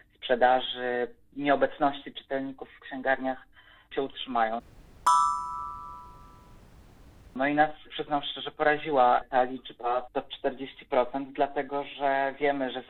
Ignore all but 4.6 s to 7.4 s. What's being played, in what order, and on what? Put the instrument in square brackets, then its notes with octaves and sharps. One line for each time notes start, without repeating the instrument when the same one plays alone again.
[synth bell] B5 D6 E6